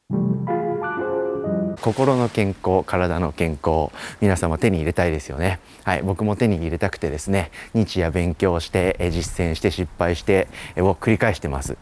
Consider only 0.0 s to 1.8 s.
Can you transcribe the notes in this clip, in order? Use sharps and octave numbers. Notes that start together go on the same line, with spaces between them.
C3 E3 F3 G3 A3
F4 F#4 G#4 F5 B5
A5 D6 F#6
C#4 F4 F#4 G#4 C5
F#2 F3 G3 E4 D#5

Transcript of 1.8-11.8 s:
心の健康体の健康皆様手に入れたいですよね。はい僕も手に入れたくてですね日夜勉強して実践して失敗してを繰り返してます。